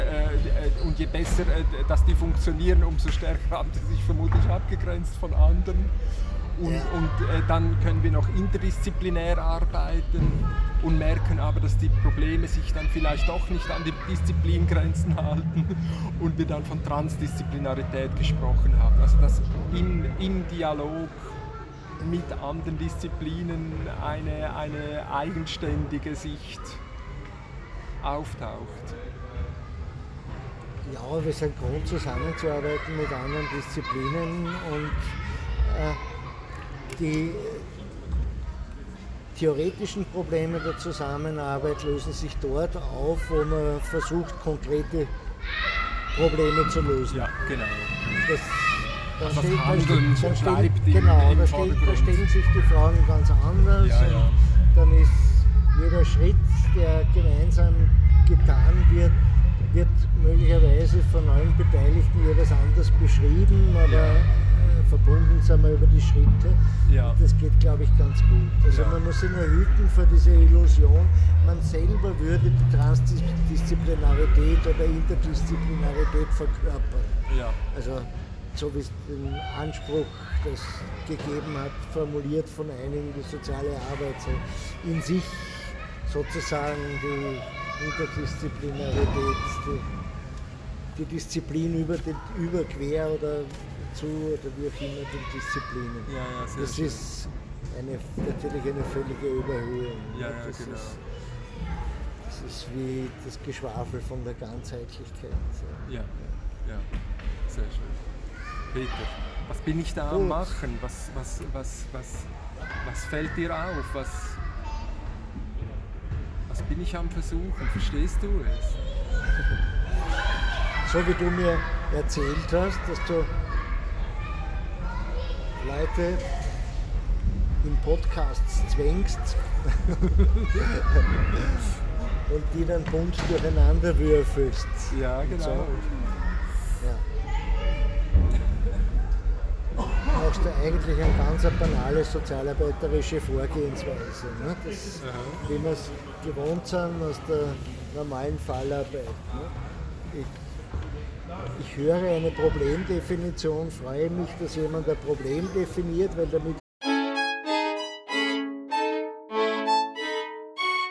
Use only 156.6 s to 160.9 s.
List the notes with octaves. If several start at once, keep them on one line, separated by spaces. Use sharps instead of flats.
C#4 E4 A4 G#5
G#5
D#4 G#4 A5
B5
A3 C#4 G#4 B5
D#4 A4 A5
A3 C#4 E4
A5
D#4 A4 B5
F#4 C#6